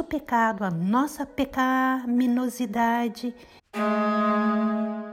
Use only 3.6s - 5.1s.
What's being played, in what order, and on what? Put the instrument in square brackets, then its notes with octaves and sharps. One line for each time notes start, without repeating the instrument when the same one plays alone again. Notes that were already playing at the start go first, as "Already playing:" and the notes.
[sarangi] G#3 [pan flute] A3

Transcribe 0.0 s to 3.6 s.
pecado, a nossa pecaminosidade